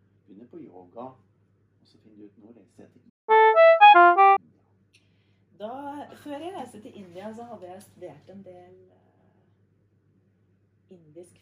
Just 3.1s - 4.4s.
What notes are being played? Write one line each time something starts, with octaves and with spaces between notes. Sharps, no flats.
A4
E5
G#5
F4
G4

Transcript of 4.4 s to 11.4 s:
India. Da, før jeg reiste til India, så hadde jeg studert en del eh, indisk